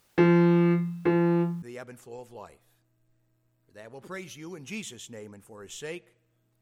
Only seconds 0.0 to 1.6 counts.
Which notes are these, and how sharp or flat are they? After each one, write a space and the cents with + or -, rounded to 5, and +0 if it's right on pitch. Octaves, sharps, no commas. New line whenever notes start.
F3 -25
F3 -35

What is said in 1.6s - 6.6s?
the ebb and flow of life. For that we'll praise you in Jesus' name and for his sake.